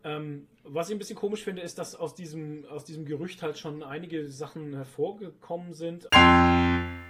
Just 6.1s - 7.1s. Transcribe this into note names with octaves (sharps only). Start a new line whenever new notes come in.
F2 G5 C6 G#6 C7 F7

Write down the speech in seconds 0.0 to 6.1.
Ähm, was ich ein bisschen komisch finde, ist, dass aus diesem, aus diesem Gerücht halt schon einige Sachen hervorgekommen sind.